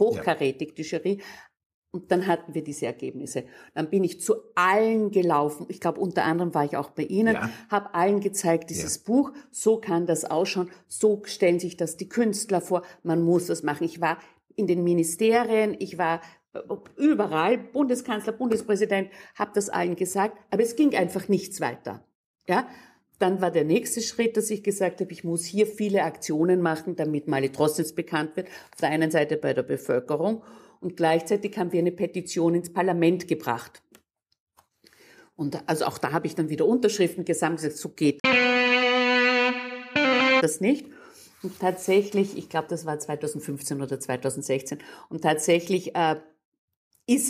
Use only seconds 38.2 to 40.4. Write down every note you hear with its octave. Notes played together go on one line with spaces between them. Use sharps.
C4
B3
D4
C4
B3
C4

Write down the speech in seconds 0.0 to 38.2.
hochkarätig, die Jury. Und dann hatten wir diese Ergebnisse. Dann bin ich zu allen gelaufen. Ich glaube, unter anderem war ich auch bei Ihnen, ja. habe allen gezeigt, dieses ja. Buch, so kann das ausschauen, so stellen sich das die Künstler vor, man muss das machen. Ich war in den Ministerien, ich war äh, überall, Bundeskanzler, Bundespräsident, habe das allen gesagt, aber es ging einfach nichts weiter. Ja, dann war der nächste Schritt, dass ich gesagt habe, ich muss hier viele Aktionen machen, damit Mali Drossens bekannt wird. Auf der einen Seite bei der Bevölkerung und gleichzeitig haben wir eine Petition ins Parlament gebracht. Und also auch da habe ich dann wieder Unterschriften gesammelt, gesagt, so geht